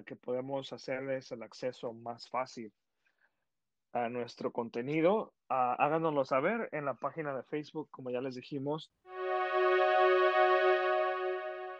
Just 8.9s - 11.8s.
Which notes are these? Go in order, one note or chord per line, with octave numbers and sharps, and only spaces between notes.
F#4 C#5 D#5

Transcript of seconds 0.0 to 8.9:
que podemos hacerles el acceso más fácil a nuestro contenido, uh, háganoslo saber en la página de Facebook. Como ya les dijimos,